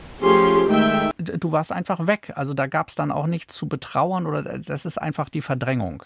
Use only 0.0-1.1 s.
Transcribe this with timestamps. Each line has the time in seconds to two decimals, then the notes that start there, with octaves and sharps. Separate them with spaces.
0.21 F3 A3 C#4 G4 G#4 C6
0.69 D#3 G#3 A3 E5 G5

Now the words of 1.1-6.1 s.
Du warst einfach weg. Also da gab es dann auch nichts zu betrauern oder das ist einfach die Verdrängung.